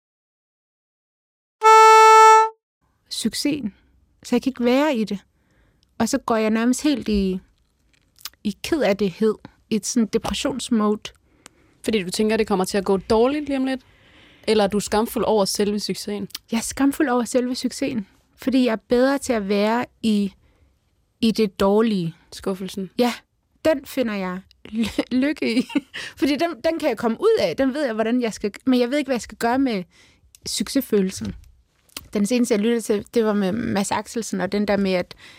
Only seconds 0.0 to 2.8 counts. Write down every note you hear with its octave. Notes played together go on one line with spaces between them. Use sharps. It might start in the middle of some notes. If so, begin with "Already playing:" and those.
A4